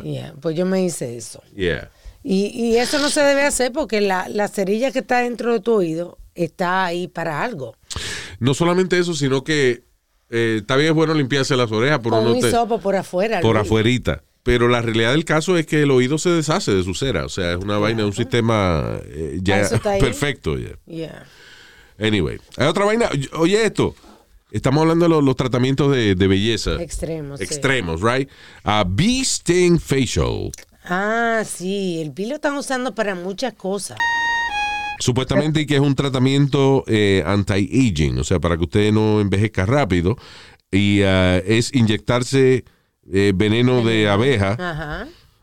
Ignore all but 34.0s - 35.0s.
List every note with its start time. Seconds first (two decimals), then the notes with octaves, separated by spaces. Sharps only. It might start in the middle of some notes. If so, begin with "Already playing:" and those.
Already playing: A#5
34.51 G#5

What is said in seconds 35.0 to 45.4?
Supuestamente que es un tratamiento eh, anti-aging, o sea, para que usted no envejezca rápido. Y uh, es inyectarse eh, veneno de abeja. Ajá.